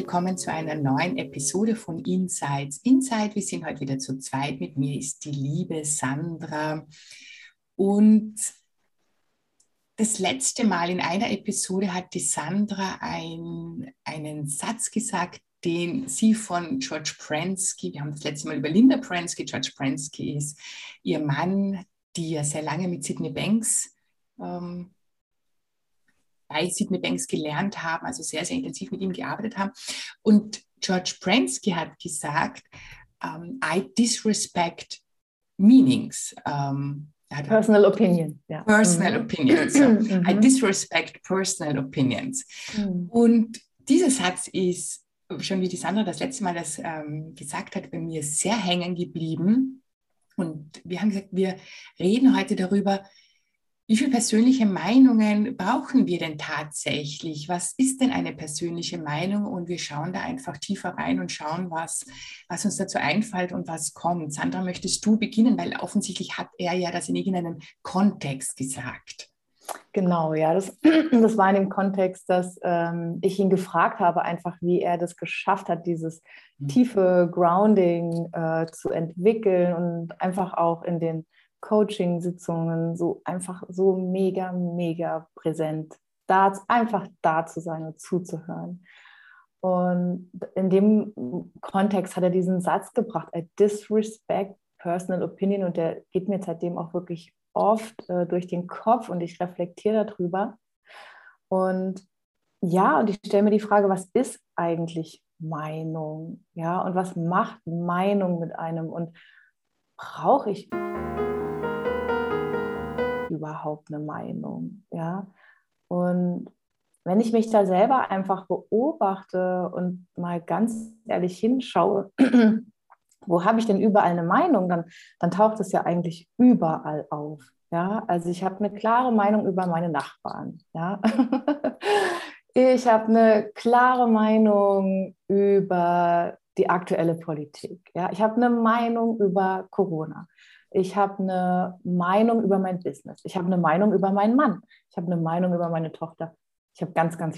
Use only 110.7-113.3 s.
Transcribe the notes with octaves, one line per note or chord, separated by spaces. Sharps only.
G#3 F4
D#2
B3 G#4
D#3
G#3 A#4
D#2 B4
B3 A#4
D#3 G#4
G#3 A#4
D#2
B3 B4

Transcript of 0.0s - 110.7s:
willkommen zu einer neuen Episode von Insights. Inside, wir sind heute wieder zu zweit. Mit mir ist die liebe Sandra. Und das letzte Mal in einer Episode hat die Sandra ein, einen Satz gesagt, den sie von George Pransky, wir haben das letzte Mal über Linda Pransky, George Pransky ist ihr Mann, die ja sehr lange mit Sidney Banks ähm, bei Sidney Banks gelernt haben, also sehr, sehr intensiv mit ihm gearbeitet haben. Und George Pransky hat gesagt, um, ähm, I disrespect meanings. Um, ähm, personal opinion. Ja. Personal mhm. opinions. So. I mhm. disrespect personal opinions. Mhm. Und dieser Satz ist, schon wie die Sandra das letzte Mal das ähm, gesagt hat, bei mir sehr hängen geblieben. Und wir haben gesagt, wir reden heute darüber, wie viele persönliche Meinungen brauchen wir denn tatsächlich? Was ist denn eine persönliche Meinung? Und wir schauen da einfach tiefer rein und schauen, was, was uns dazu einfällt und was kommt. Sandra, möchtest du beginnen? Weil offensichtlich hat er ja das in irgendeinem Kontext gesagt. Genau, ja, das, das war in dem Kontext, dass ähm, ich ihn gefragt habe, einfach wie er das geschafft hat, dieses mhm. tiefe Grounding äh, zu entwickeln und einfach auch in den Coaching-Sitzungen so einfach so mega, mega präsent, da, einfach da zu sein und zuzuhören. Und in dem Kontext hat er diesen Satz gebracht, I disrespect personal opinion und der geht mir seitdem auch wirklich oft äh, durch den Kopf und ich reflektiere darüber. Und ja, und ich stelle mir die Frage, was ist eigentlich Meinung? Ja, und was macht Meinung mit einem? Und brauche ich